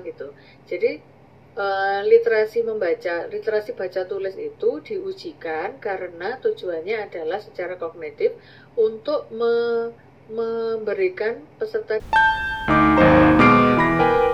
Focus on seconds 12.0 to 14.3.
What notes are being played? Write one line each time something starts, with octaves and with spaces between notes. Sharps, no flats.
A5 G6
D2 D#4 D6
G#1 D#2 F#3 D#4 C5 A#5
B2 G#3 D6 F6 C7 D7
E3 B5 A#6
A#4 B4 G5 G#5